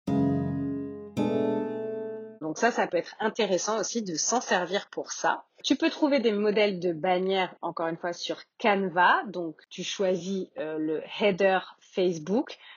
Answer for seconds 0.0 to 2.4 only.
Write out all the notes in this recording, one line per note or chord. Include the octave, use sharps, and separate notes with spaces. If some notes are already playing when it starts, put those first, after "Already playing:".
F#2 C#3 E3 G#3
B2 G#3 A3 D4 G#4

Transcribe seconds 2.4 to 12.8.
Donc ça, ça peut être intéressant aussi de s'en servir pour ça. Tu peux trouver des modèles de bannières, encore une fois, sur Canva. Donc tu choisis euh, le header Facebook.